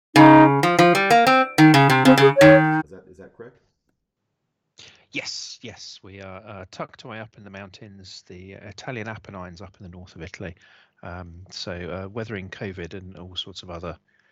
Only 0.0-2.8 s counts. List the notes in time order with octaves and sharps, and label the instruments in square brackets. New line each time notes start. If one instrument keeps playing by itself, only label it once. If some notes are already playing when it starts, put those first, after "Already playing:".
[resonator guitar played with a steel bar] C#3 [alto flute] D#4
[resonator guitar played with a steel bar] F3
F3
G3
A#3
C4
D#3
C#3
C3
[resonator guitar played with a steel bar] C#3 [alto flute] C4
[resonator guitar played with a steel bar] C#3 [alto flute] G#4
[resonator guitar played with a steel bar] D#3 [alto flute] C#5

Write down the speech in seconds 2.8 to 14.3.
Is that is that correct? Yes, yes, we are uh, tucked away up in the mountains, the Italian Apennines up in the north of Italy. Um, so uh, weathering COVID and all sorts of other